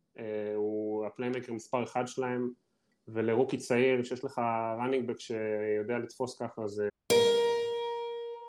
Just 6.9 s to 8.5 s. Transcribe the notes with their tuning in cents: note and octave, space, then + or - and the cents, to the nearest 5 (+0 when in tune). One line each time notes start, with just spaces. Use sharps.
A#4 +15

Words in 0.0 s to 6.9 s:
אה, הוא ה playmaker מספר אחד שלהם, ול rookie צעיר שיש לך running back שיודע לתפוס ככה